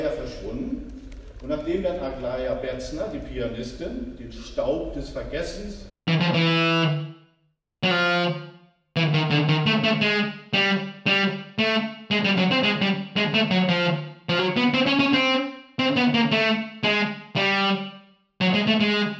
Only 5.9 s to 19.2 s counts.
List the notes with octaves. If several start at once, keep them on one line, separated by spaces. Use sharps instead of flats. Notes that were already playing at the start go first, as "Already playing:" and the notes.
E3
F3
E3
F#3
F3
E3
D#3
D3
D#3
A3
A3
G#3
G3
G3
A3
G#3
G3
F#3
C4
G#3
G3
G#3
A3
F#3
F3
F3
F#3
B3
C4
C#4
C#4
C4
C4
B3
A#3
A3
G#3
G3
F#3
G#3
A3
G#3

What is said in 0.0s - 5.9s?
ja verschwunden, und nachdem dann Aglaya Berzner, die Pianistin, den Staub des Vergessens,